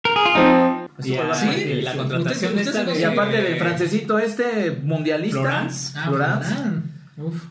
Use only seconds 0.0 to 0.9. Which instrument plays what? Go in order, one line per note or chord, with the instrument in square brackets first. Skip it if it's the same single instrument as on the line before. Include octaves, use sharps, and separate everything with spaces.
[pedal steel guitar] A#4
G#4
F4
[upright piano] F3 C4 [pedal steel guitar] D#4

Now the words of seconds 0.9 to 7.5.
Estuvo Y, al Barça. sí, la contratación ¿Usted- esta usted de... se Y aparte del francesito este mundialista, Florence. Ah, Florence, Florán. Uf.